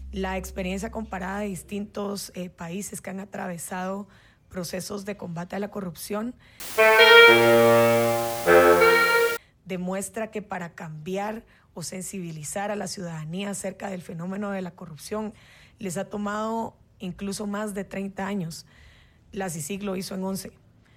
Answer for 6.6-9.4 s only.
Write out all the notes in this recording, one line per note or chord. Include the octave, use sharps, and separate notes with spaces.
A3
A#4
A#2
F2
A#4